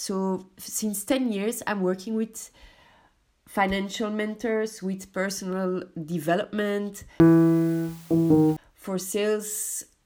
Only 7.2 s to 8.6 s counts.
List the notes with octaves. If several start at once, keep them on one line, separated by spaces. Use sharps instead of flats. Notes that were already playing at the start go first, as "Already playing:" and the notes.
Already playing: E3
E3
D#3